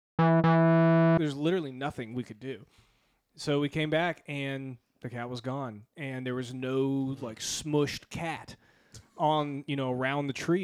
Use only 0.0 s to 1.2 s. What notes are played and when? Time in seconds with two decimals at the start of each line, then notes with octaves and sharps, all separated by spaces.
0.19 E3
0.44 E3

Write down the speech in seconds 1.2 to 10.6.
There's literally nothing we could do. So we came back and the cat was gone, and there was no like smushed cat on you know around the tree.